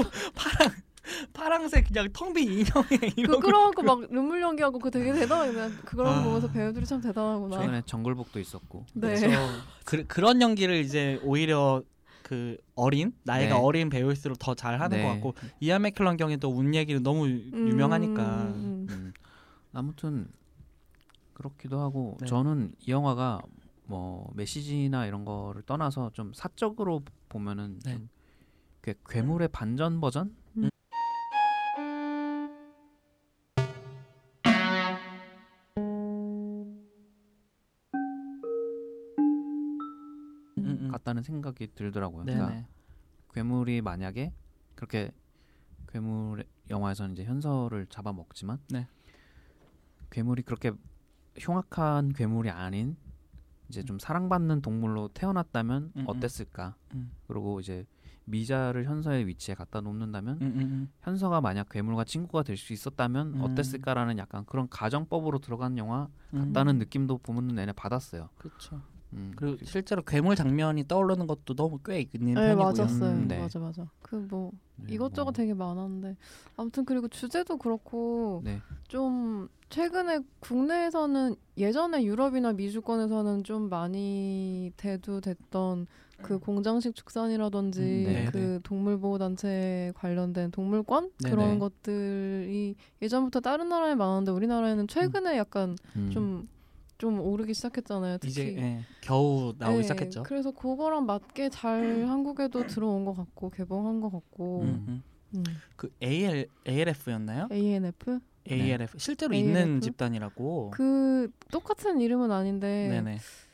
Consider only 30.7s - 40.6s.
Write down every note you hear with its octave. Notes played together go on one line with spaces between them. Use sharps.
A#5
G#5
D4
C3
F#3 A3 A#3
G#3
C#4
A#4
D4
E6